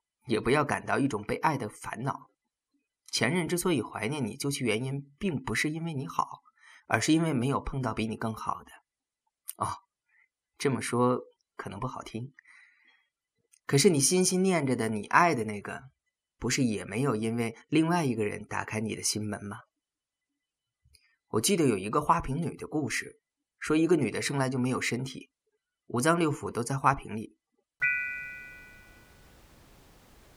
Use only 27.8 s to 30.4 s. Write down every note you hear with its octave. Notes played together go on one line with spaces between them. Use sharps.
F#6 B6 D7 D#7